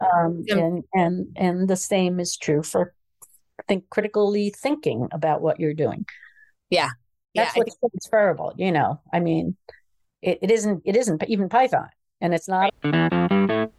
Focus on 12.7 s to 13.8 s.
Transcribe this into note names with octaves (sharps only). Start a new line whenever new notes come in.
D3
E2 E3
F2 F3
G2 G3
A2 A3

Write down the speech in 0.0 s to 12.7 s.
Um, and and and the same is true for think critically thinking about what you're doing. Yeah. That's yeah, what's think- transferable, you know. I mean, it, it isn't it isn't even Python and it's not right.